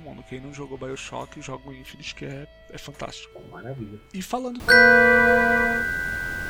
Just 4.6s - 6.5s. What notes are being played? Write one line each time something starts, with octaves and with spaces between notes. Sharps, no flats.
A#3 B4 F#6 G6 B6